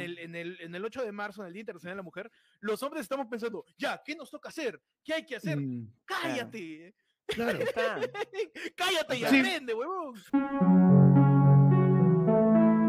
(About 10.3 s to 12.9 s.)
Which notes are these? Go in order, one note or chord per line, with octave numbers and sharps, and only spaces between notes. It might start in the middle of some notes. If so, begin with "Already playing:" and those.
C#4
F#3
C#3
C#4
C#3
F#4
E3
A3
E4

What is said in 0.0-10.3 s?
el, en, el, en el 8 de marzo, en el Día Internacional de la Mujer, los hombres estamos pensando, ya, ¿qué nos toca hacer? ¿Qué hay que hacer? Mm, Cállate, claro. está. cállate y Sí. aprende, huevón.